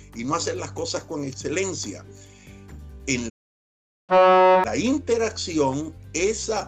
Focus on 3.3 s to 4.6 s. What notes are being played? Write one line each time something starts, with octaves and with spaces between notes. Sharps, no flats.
F#3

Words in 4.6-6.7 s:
la interacción, esa